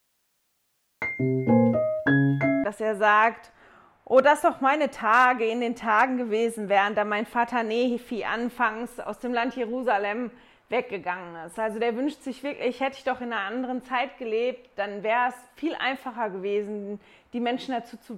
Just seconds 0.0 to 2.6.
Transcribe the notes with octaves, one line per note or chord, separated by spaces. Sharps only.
C7
C3
A#2 B4 C5 G#5
D#5
C#3 G#6
C#4 E5 C7